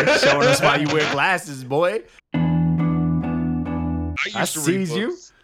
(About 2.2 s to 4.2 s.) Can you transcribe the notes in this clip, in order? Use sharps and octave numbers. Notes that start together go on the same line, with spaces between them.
E2 E3 B3 D4
E2 E3 B3 D4
E2 E3 B3 D4
E2 E3 B3 D4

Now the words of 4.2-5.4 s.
I, used to read sees you.